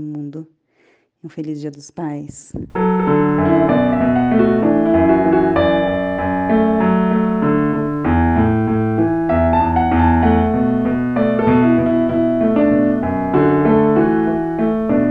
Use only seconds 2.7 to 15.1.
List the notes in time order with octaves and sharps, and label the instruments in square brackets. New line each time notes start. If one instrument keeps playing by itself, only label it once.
[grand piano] F#3 A4
A4
D3
F#2
E4
B2 D5
E5
B2
F#5
A3
F#4
E3 D4
E4
F#2
E4
F#4
E3
F#4
F#2 D5
F#2
F#2
A3
F#3
A3
D3
D3
E2
A2
A2
E3
E2 E5
A5
E2
F#5
E2
A5
A3 F#5
B2
B2
A3 D5
A4
B2
E4
B2
E4
B2 E4
A3
D4
B2
F#2
D3 F#4
A3 A4
E3 F#4
E3
A3
B2 D4